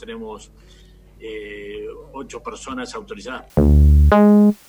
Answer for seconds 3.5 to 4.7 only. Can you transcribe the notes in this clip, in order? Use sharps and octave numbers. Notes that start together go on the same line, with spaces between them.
D2
G#3